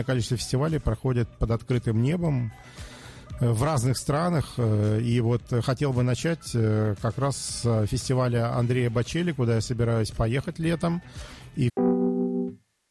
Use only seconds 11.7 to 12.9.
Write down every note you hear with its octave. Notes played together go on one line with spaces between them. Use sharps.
F#3 B3 G4